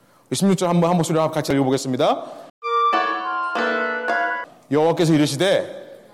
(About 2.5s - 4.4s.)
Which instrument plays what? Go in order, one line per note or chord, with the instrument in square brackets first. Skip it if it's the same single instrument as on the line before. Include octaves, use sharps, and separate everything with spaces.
[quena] A#4 [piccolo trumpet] D6
[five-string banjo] E4 A4 F#5 [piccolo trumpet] C#5 [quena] C#6
[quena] C6 [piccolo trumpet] F6
[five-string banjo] A#3 D4 A4 [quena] B4 [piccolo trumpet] E5
[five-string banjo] C#5 F5 [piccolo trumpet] B5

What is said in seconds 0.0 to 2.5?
16절 한번 한 목소리로 같이 읽어보겠습니다.